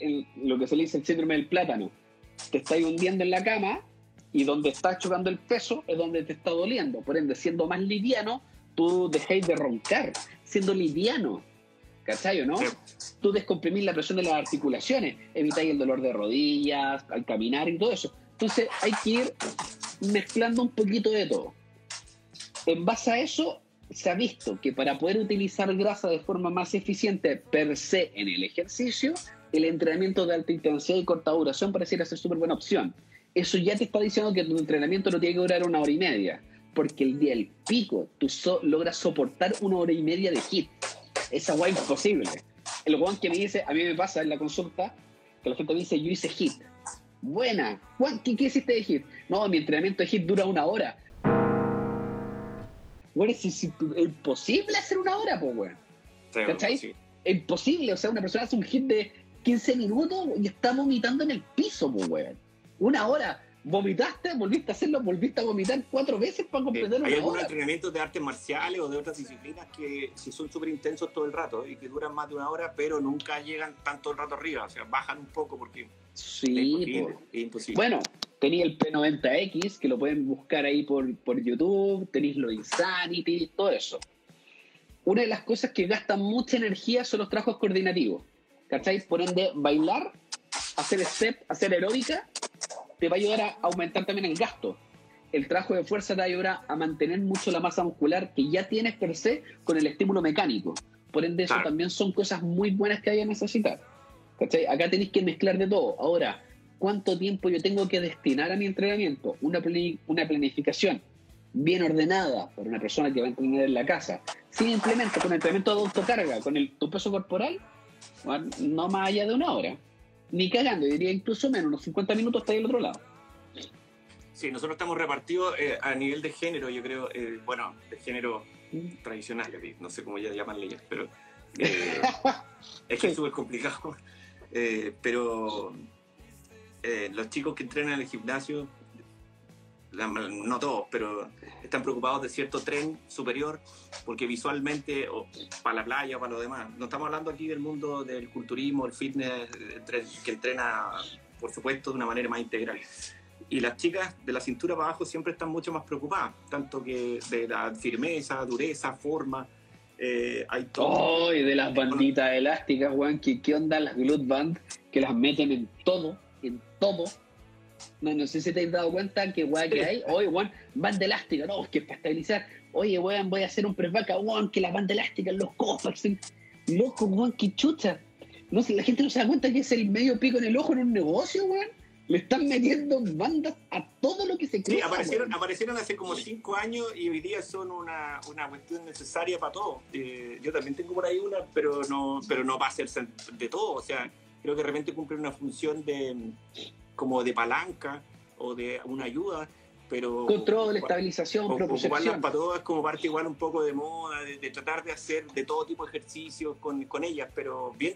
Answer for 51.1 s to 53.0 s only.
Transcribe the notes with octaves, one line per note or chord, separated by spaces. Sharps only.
G#2 C3 E3 A#3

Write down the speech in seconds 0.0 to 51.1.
en lo que se le dice el síndrome del plátano. Te estáis hundiendo en la cama y donde está chocando el peso es donde te está doliendo. Por ende, siendo más liviano, tú dejáis de roncar, siendo liviano. ¿Cachai o no? Sí. Tú descomprimís la presión de las articulaciones, evitáis el dolor de rodillas, al caminar y todo eso. Entonces hay que ir mezclando un poquito de todo. En base a eso, se ha visto que para poder utilizar grasa de forma más eficiente per se en el ejercicio, el entrenamiento de alta intensidad y corta duración pareciera ser súper buena opción. Eso ya te está diciendo que tu entrenamiento no tiene que durar una hora y media, porque el día del pico tú logras soportar una hora y media de hit. Esa guay es imposible. El guan que me dice, a mí me pasa en la consulta, que la gente me dice, yo hice hit. Buena. Juan, ¿qué, qué hiciste de hit? No, mi entrenamiento de hit dura una hora.